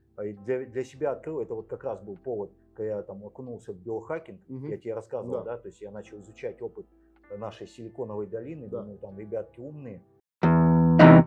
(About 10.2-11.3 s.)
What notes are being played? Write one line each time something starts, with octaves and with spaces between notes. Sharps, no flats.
E2
E2 C3 E3 D#4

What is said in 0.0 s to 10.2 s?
А для, для себя открыл, это вот как раз был повод, когда я там окунулся в биохакинг, Мгм. я тебе рассказывал, Да. да. то есть я начал изучать опыт нашей силиконовой долины, Да. думаю, там ребятки умные,